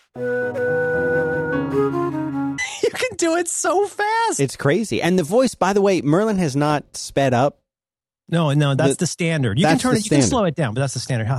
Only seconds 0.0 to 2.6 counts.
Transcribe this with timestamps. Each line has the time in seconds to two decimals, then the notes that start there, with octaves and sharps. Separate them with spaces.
0.16 B2 B3 B4
0.42 G#2 G#3
0.54 C#5
0.58 B4
0.68 D#3
0.94 F2 F3
1.14 D#3
1.33 D#3
1.52 C#3 C#4
1.72 C#3 C#4 G#4
1.92 F4
2.11 D#4
2.32 C#4